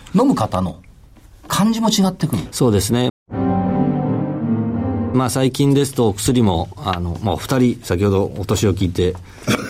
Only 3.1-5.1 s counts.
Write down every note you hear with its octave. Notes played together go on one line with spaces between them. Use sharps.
G1 E2 C3 F#3 G3 C4
D3 G3 B3 C4
A#2 D3 D#3 G3
A2 C3 A#3
E2 G2 A#3 C4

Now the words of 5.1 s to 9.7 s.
まあ最近ですと、薬も、あの、まあお二人、先ほどお年を聞いて、